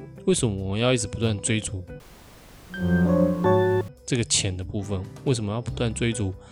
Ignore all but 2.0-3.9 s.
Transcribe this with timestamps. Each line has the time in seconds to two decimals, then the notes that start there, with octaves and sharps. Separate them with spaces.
2.74 F2 F3 F#3 G6
3.05 D4 C5 C#5
3.44 G#2 F#4 C#5 A5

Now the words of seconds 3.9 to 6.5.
这个钱的部分？为什么要不断追逐